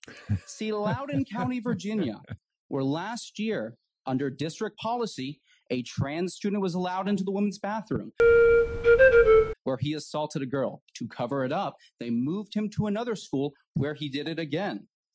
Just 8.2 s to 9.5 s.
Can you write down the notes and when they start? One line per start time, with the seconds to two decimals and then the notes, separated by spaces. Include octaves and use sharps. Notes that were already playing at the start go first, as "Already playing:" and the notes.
Already playing: A#4
8.84 A#4
8.98 C5
9.12 A#4
9.25 A4